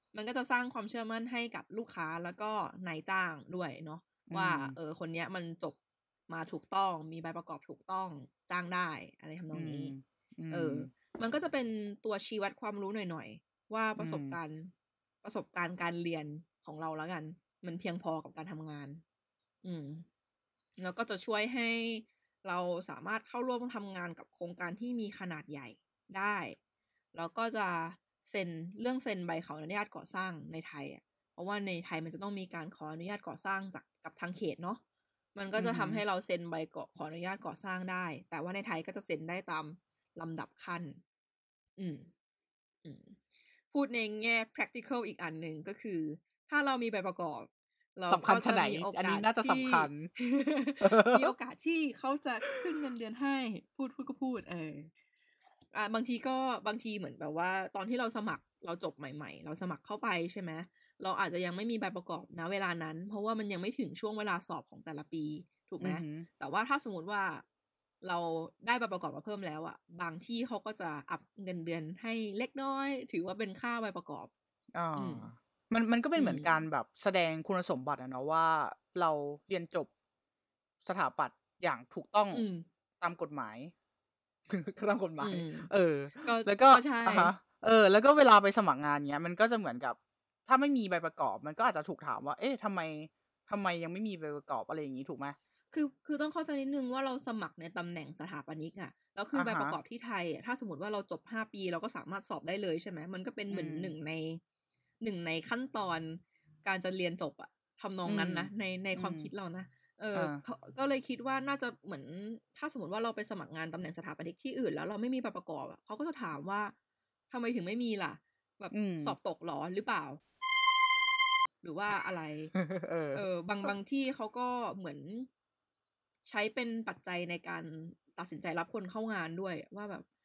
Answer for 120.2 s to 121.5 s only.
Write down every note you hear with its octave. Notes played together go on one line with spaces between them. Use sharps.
C6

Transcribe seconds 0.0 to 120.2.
มันก็จะสร้างความเชื่อมั่นให้กับลูกค้าแล้วก็นายจ้างด้วยเนาะว่าอืมเออคนเนี้ยมันจบมาถูกต้องมีใบประกอบถูกต้องจ้างได้อะไรทำนองนี้มเออมันก็จะเป็นตัวชี้วัดความรู้หน่อยๆ ว่าประสบอืมการณ์ประสบการณ์การเรียนของเราแล้วกันมันเพียงพอกับการทำงานอืมแล้วก็จะช่วยให้เราสามารถเข้าร่วมทำงานกับโครงการที่มีขนาดใหญ่ได้แล้วก็จะเซ็นเรื่องเซ็นใบขออนุญาตก่อสร้างในไทยอะเพราะว่าในไทยมันจะต้องมีการขออนุญาตก่อสร้างจากกับทางเขตเนาะมันก็จะทำให้เราเซ็นใบก่อขออนุญาตก่อสร้างได้ แต่ว่าในไทยก็จะเซ็นได้ตามลำดับขั้นอืมอืม พูดในแง่ practical อีกอันหนึ่งก็คือ ถ้าเรามีใบประกอบเราสำคัญก็ขนาดไหนมีโกสอันนี้น่าจะสำคัญที่มีโอกาสที่เขาจะขึ้นเงินเดือนให้พูดพูดก็พูด เอออ่าบางทีก็บางทีเหมือนแบบว่า ตอนที่เราสมัครเราจบใหม่ ๆ เราสมัครเข้าไปใช่ไหมเราอาจจะยังไม่มีใบประกอบนะเวลานั้น เพราะว่ามันยังไม่ถึงช่วงเวลาสอบของแต่ละปีถูกไหมอือหือแต่ว่าถ้าสมมติว่าเราได้ใบประกอบมาเพิ่มแล้วอะบางที่เขาก็จะอัพเงินเดือนให้เล็กน้อย ถือว่าเป็นค่าใบประกอบอ่าอืมมันมันก็เป็นเหมือนอืมการแบบแสดงคุณสมบัติอะเนาะว่าเราเรียนจบสถาปัตย์อย่างถูกต้องอืมตามกฎหมายตามกฎหมายอืมเออก็แล้วก็ก็ใช่อ่าฮะเออ แล้วก็เวลาไปสมัครงานเนี้ย มันก็จะเหมือนกับถ้าไม่มีใบประกอบ มันก็อาจจะถูกถามว่า เอ๊ะทำไมทำไมยังไม่มีใบประกอบอะไรอย่างนี้ถูกไหมคือคือต้องเข้าใจนิดนึงว่าเราสมัครในตำแหน่งสถาปนิกอะแล้วคืออ่าฮะใบประกอบที่ไทยอะถ้าสมมติว่าเราจบห้าปีเราก็สามารถสอบได้เลยใช่ไหมมันก็เป็นเหมือนอืมหนึ่งในหนึ่งในขั้นตอนการจะเรียนจบอะทำนองนั้นนะอืมในในความอืมคิดเรานะเอออ่าเขาก็เลยคิดว่าน่าจะเหมือนถ้าสมมติว่าเราไปสมัครงานตำแหน่งสถาปนิกที่อื่น แล้วเราไม่มีใบประกอบอะเขาก็จะถามว่าทำไมถึงไม่มีล่ะแบบอืมสอบตกเหรอหรือเปล่า